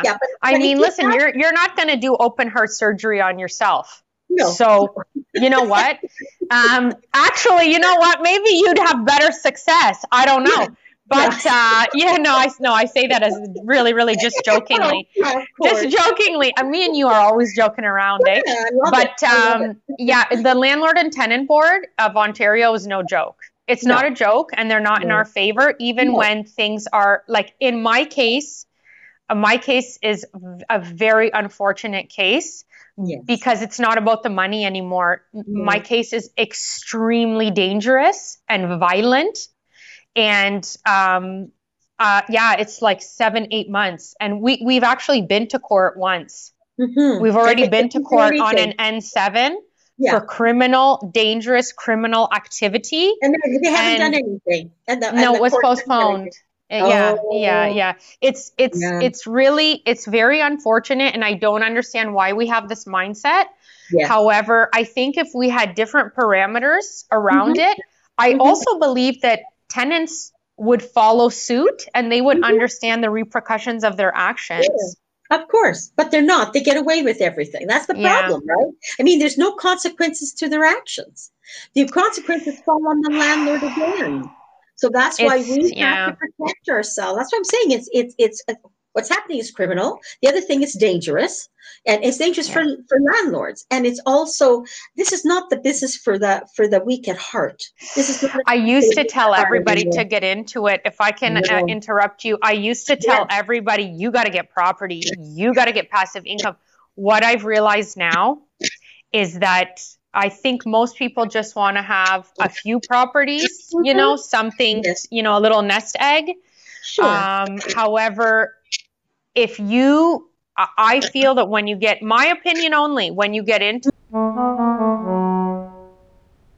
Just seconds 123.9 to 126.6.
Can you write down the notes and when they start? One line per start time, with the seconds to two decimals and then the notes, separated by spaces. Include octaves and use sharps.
124.12 A3
124.35 B3
124.57 A#3
124.77 A3
124.99 F#3